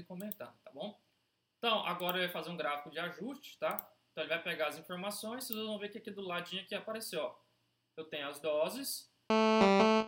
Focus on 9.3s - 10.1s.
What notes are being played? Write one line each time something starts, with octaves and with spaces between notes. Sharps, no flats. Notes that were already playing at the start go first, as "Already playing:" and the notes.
Already playing: A3
G3
A3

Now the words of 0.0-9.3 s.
comentando, tá bom? Então, agora eu vou fazer um gráfico de ajuste, tá? Então, ele vai pegar as informações, vocês vão ver que aqui do ladinho aqui apareceu, ó. Eu tenho as doses,